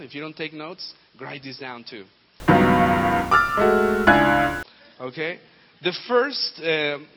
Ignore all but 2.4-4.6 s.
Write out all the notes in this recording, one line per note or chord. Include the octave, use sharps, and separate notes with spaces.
C#2 G2 D#3 F#3 B3
D6 E6 F6 A6
G#3 A3 F#4
C#2 D4 E4 G#5 F#6 G#6